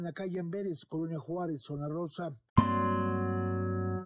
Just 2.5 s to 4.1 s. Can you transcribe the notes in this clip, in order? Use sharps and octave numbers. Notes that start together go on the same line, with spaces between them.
G2 F#3 A#3 C4 D5 C6